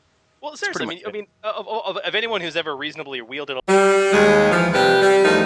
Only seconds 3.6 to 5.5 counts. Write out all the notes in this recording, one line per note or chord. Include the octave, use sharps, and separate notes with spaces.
G3
D#2 G#3
E3 F3
C3 F3 G3 G4 B4
G3
E2 F3 A3 D#4 A#4